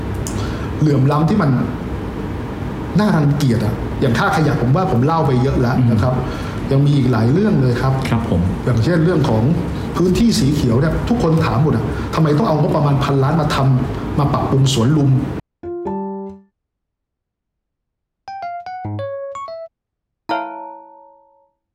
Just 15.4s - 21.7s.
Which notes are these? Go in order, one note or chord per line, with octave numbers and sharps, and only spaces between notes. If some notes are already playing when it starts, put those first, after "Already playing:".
F4
G3 A5
G5
F5
F#5
G#2
C#5
C#6
E5
E4 C#5 F5 A5 A#5